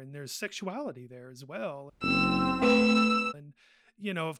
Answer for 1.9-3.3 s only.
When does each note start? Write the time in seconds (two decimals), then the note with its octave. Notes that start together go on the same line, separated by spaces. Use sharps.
2.02 F#1 C4 E6
2.62 A3 B4 E6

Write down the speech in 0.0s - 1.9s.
and there's sexuality there as well.